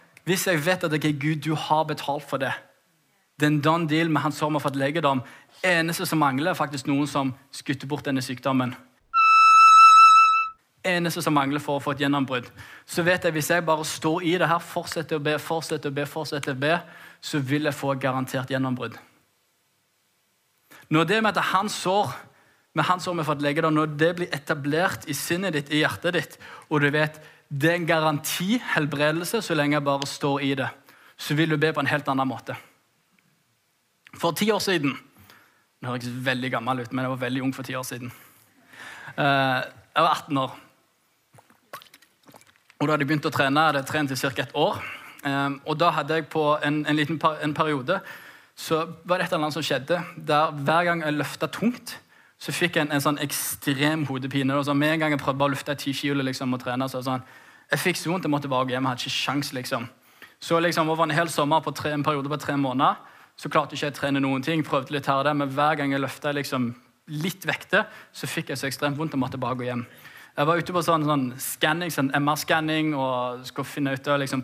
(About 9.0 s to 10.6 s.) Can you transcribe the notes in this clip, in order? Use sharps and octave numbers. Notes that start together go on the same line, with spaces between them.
E6